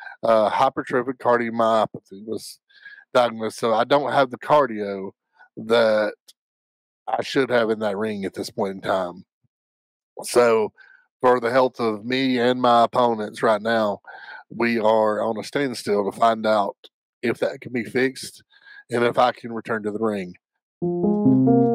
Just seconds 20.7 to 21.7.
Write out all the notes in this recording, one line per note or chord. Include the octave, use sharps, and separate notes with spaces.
F3
G#3
C3
A#3